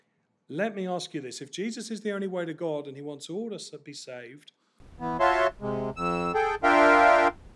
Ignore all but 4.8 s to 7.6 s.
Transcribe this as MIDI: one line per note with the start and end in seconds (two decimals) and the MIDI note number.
5.00 5.17 52
5.00 5.17 59
5.20 5.47 65
5.20 5.47 66
5.20 5.47 73
5.20 5.47 76
5.20 5.47 81
5.20 5.47 84
5.61 5.90 48
5.61 5.90 56
5.97 6.32 41
5.97 6.32 88
6.34 6.55 68
6.34 6.55 69
6.34 6.55 79
6.63 7.28 62
6.63 7.28 65
6.63 7.28 70
6.63 7.28 76
6.63 7.28 77
6.63 7.28 79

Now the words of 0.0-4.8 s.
let me ask you this if Jesus is the only way to God and he wants all us to be saved,